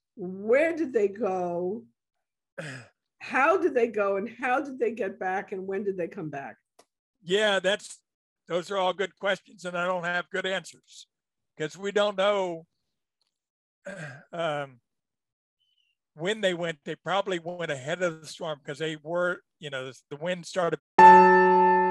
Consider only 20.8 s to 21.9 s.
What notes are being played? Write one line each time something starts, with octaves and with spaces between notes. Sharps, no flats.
F#3 A5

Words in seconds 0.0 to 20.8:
Where did they go? How did they go? And how did they get back? And when did they come back? yeah, that's those are all good questions, and I don't have good answers because we don't know um, when they went. They probably went ahead of the storm because they were, you know, the, wind started